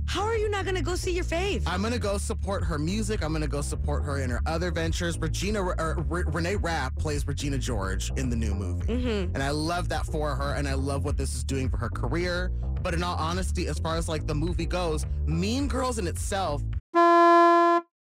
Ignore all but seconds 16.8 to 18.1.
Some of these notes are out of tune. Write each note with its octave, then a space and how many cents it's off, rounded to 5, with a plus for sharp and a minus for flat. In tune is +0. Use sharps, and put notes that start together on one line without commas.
F4 -40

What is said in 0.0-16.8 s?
How are you not going to go see your fave? I'm gonna go support her music. I'm gonna go support her in her other ventures. Regina or, Re- Renee Rapp plays Regina George in the new movie, Mm-hmm. and I love that for her. And I love what this is doing for her career. But in all honesty, as far as like the movie goes, Mean Girls in itself,